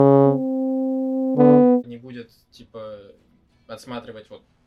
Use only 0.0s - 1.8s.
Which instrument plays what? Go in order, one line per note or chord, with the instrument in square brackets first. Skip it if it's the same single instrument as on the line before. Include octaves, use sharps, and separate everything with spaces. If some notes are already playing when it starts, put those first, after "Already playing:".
Already playing: [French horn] C#3
[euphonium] C4
[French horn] D3 [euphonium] B3